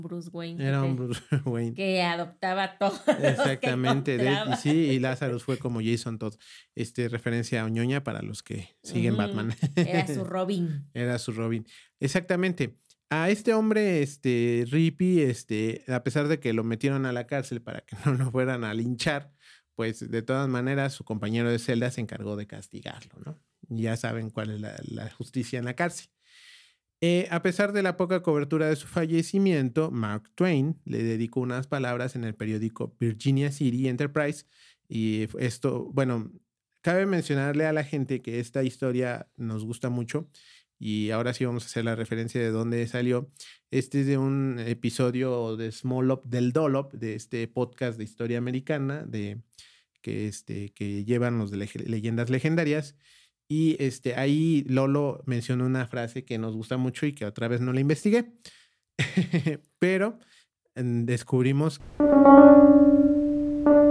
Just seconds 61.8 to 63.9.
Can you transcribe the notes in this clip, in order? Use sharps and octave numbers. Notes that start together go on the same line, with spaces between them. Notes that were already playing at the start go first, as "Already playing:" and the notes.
D4
C#4
C#4
D4
D4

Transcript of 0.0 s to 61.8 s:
Bruce Wayne. Era un Bruce Wayne. Que adoptaba todo. Exactamente. sí, y Lazarus fue como Jason Todd. Este, referencia a Oñoña para los que siguen Batman. Era su Robin. era su Robin. Exactamente. A este hombre, este, Rippy, este, a pesar de que lo metieron a la cárcel para que no lo fueran a linchar, pues de todas maneras su compañero de celda se encargó de castigarlo, ¿no? Ya saben cuál es la, justicia en la cárcel. Eh, a pesar de la poca cobertura de su fallecimiento, Mark Twain le dedicó unas palabras en el periódico Virginia City Enterprise. Y esto, bueno, cabe mencionarle a la gente que esta historia nos gusta mucho y ahora sí vamos a hacer la referencia de dónde salió. Este es de un episodio de Small Up del Dolop, de este podcast de historia americana, de que, este, que llevan los de leyendas legendarias. Y este, ahí Lolo mencionó una frase que nos gusta mucho y que otra vez no la investigué. Pero mm, descubrimos